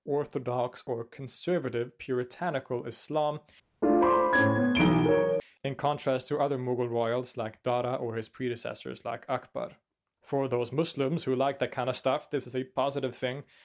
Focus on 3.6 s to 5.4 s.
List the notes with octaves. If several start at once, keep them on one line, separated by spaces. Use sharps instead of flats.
A3 D4 F4
C5 B5 C6 D6
A2 C#4 G#6
B3
B1 E3 D7 G7
A#4 C#5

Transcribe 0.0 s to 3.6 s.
orthodox or conservative puritanical Islam,